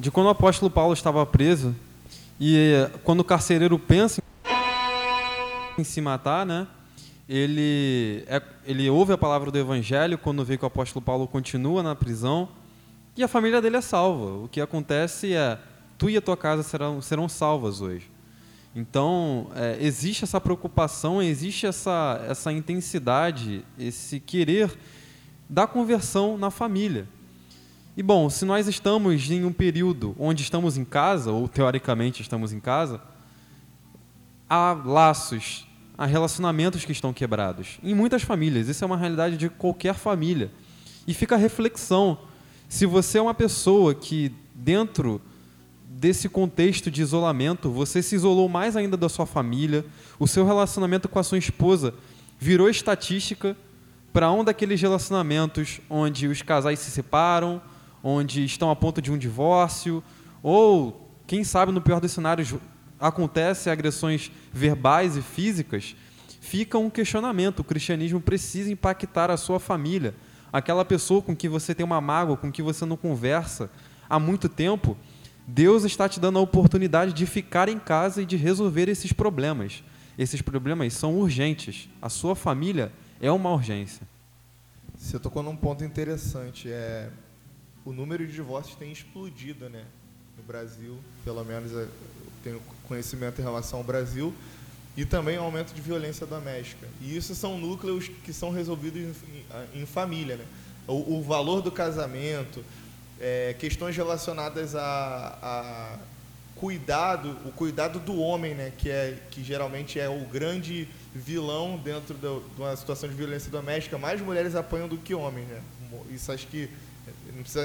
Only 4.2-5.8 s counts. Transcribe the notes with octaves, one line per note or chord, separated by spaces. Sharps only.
B3 B4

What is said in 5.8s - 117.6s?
em se matar, né? Ele, é, ele ouve a palavra do Evangelho quando vê que o apóstolo Paulo continua na prisão e a família dele é salva. O que acontece é, tu e a tua casa serão, serão salvas hoje. Então, é, existe essa preocupação, existe essa, essa intensidade, esse querer da conversão na família. E bom, se nós estamos em um período onde estamos em casa, ou teoricamente estamos em casa, há laços a relacionamentos que estão quebrados. Em muitas famílias, isso é uma realidade de qualquer família. E fica a reflexão: se você é uma pessoa que, dentro desse contexto de isolamento, você se isolou mais ainda da sua família, o seu relacionamento com a sua esposa virou estatística para um daqueles relacionamentos onde os casais se separam, onde estão a ponto de um divórcio, ou, quem sabe, no pior dos cenários, acontecem agressões verbais e físicas, fica um questionamento. O cristianismo precisa impactar a sua família. Aquela pessoa com que você tem uma mágoa, com que você não conversa há muito tempo, Deus está te dando a oportunidade de ficar em casa e de resolver esses problemas. Esses problemas são urgentes. A sua família é uma urgência. Você tocou num ponto interessante. É, o número de divórcios tem explodido, né? No Brasil, pelo menos é, eu tenho conhecimento em relação ao Brasil, e também o aumento de violência doméstica. E isso são núcleos que são resolvidos em, em família, né? O, o, valor do casamento, é, questões relacionadas a, a, cuidado, o cuidado do homem, né? Que é que geralmente é o grande vilão dentro do, de uma situação de violência doméstica. Mais mulheres apanham do que homens, né? Isso acho que não precisa